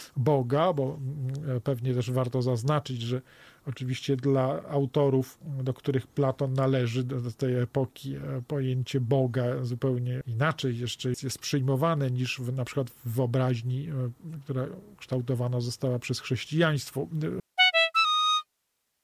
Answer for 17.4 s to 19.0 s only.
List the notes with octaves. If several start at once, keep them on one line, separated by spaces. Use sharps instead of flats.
F#5
E5
E6
D#6